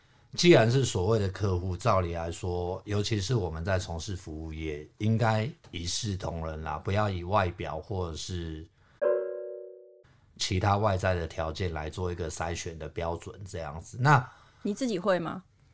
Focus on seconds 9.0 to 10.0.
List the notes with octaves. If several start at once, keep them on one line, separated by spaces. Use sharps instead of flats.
F#4 A#4 B4 C#5 D5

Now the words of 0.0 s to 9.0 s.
既然是所谓的客户，照理来说，尤其是我们在从事服务业，应该一视同仁啦，不要以外表或者是